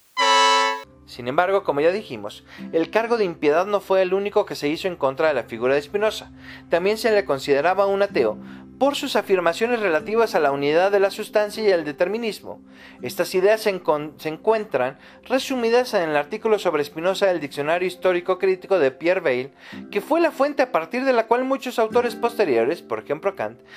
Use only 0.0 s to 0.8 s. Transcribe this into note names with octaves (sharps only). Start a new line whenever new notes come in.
C4 A4 C#5 B5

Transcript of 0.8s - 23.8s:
Sin embargo, como ya dijimos, el cargo de impiedad no fue el único que se hizo en contra de la figura de Spinoza. También se le consideraba un ateo por sus afirmaciones relativas a la unidad de la sustancia y el determinismo. Estas ideas se, encuentran resumidas en el artículo sobre Spinoza del Diccionario Histórico Crítico de Pierre Bayle, que fue la fuente a partir de la cual muchos autores posteriores, por ejemplo Kant,